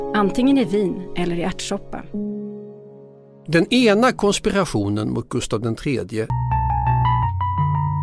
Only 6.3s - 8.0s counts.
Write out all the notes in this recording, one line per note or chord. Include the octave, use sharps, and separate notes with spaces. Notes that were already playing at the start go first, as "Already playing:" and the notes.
Already playing: C2 B2 A5 A#5
C2 A5
G#5
B2 A5
B5
F#2 A#5
B5
D3 B5
A#5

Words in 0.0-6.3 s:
antingen i vin eller i ärtsoppa. Den ena konspirationen mot Gustav III